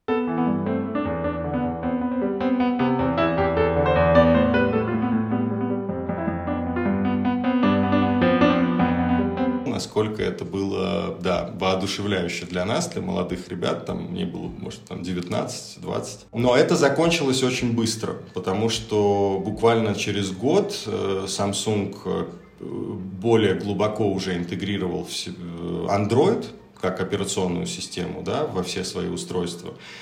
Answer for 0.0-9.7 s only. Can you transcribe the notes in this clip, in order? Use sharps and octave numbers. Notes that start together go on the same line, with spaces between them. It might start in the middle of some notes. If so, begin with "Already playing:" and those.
B3 A4
E3
B3
G2
A3 C4
A3
D4
E2
E2 D4
D3
B3
E2
B3 C4
B3
C4
G3
B3 C4
B3
C3 B3
E2 C4
E2 E4
E2 G4
E2 A4
D3
C5
E2
B3 D5
A2 C5
G3 B4
A2 A4
F4
A2
B3
A2
G3 B3
G3
B3
G3
F2 C4
F2
E4
F2
B3 D4
B3
F4
G2
B3
B3
B3 C4
G2 D4
B3
D4
B3
F3 C4
F3 D4
C4
B3
F2 B3
B3
B3
G3
B3 C4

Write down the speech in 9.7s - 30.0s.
насколько это было, да, воодушевляюще для нас, для молодых ребят, там мне было, может, там 19-20. Но это закончилось очень быстро, потому что буквально через год э, Samsung э, более глубоко уже интегрировал э, Android как операционную систему да, во все свои устройства.